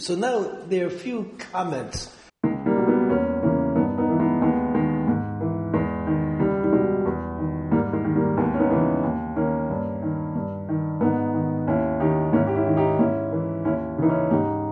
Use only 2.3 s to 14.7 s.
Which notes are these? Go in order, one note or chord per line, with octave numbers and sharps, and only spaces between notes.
C#2 G#3
G3 A#3
B2
G#3 B3
E2 A#3 C#4
C#3 E3 A#3 C#4
G2 B3 D#4
B3 D#4
E3
G#3 B3
D#2 G#3 B3
D#3 G#3
G#2
E3
E2 G#3
D#3
C#2 G3
G3
B2 G#3
E2
D#3
G#2 G3 A#3
G#3
D#3
G3 A#3
D#2 G#3 B3
C#4
B3 D#4
C#3 E3
D#2
D#3 A#3 C#4
G2
D#3
G2
D#3
G#2 B3 D#4
D#3
D#2 C#4 E4
D#3 D#4 G4
G#2 C#4 E4
G4
C#4 E4
D#3
D#4 G4
G#2 C#4 E4
E3
D#2 C#4 E4
C#3 E3 D#4
C#4 E4
G#2 D#4 G4